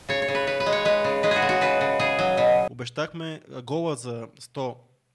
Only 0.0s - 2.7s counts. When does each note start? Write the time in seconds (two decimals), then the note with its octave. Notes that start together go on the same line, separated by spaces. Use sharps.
0.09 C#3 C#5
0.22 C#5
0.28 C#3
0.35 B4
0.47 C#3 B4
0.60 B4
0.66 G#3
0.72 C#5
0.85 G#3 B4
1.04 C#3
1.23 G#3 B4
1.31 F#4 G#4
1.42 C#3
1.49 F#4
1.61 C#3 B4
1.81 C#3
1.99 C#3 G#4
2.19 F#3
2.37 B2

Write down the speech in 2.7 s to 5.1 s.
Обещахме гола за 100